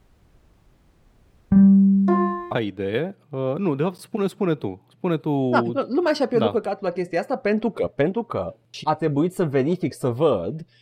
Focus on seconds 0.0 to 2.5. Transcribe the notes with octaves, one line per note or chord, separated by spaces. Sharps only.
G3
F4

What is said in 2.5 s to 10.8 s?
ca idee. Uh, nu, de fapt spune, spune tu. Spune tu. Da, nu- lumea și-a pierdut Da. da. căcatul la chestia asta pentru că, pentru că și a trebuit să verific să văd